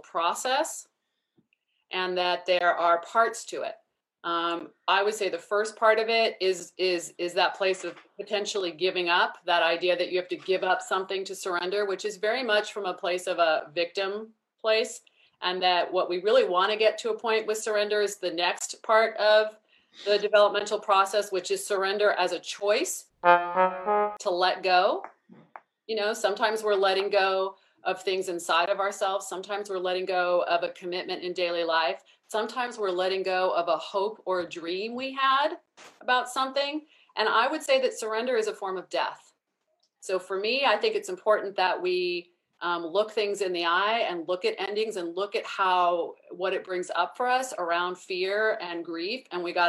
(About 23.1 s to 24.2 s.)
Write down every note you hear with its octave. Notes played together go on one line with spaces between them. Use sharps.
F3
F#3
G#3